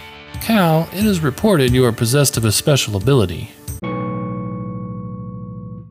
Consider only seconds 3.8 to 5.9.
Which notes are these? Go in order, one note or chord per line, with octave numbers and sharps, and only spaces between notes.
B1 A2 E3 C#6